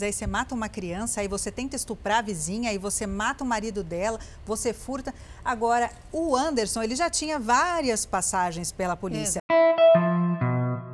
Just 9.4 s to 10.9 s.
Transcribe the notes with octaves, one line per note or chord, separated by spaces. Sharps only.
E4
E5
F3
B2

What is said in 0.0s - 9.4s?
aí você mata uma criança, aí você tenta estuprar a vizinha, aí você mata o marido dela, você furta. Agora, o Anderson, ele já tinha várias passagens pela polícia.